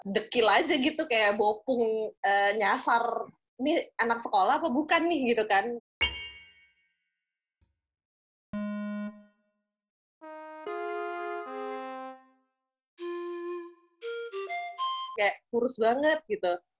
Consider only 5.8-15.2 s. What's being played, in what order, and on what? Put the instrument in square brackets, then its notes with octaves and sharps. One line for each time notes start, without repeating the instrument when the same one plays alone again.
[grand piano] C#7 F7 G7
[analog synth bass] G#3
[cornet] D#4
[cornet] F4 [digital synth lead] G#4
[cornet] C4
[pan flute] F4
A#4
G4
F5
C6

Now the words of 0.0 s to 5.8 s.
Dekil aja gitu kayak bopung eh, nyasar. Ini anak sekolah apa bukan nih gitu kan?